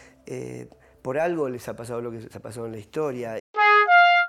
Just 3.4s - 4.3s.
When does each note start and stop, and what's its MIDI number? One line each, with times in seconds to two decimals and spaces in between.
3.56 3.81 68
3.88 4.21 77